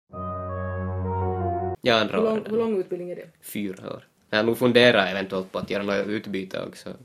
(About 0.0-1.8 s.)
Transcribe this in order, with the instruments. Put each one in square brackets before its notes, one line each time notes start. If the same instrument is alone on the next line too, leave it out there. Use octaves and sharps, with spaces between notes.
[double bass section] F#2 [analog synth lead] D#5
[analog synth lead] C#5
A#4
F#4
F4
F#4